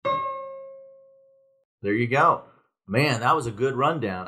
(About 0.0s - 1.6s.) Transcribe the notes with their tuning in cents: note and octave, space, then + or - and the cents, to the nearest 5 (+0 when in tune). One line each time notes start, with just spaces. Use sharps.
C#5 -45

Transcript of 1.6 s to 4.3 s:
There you go, man. That was a good rundown.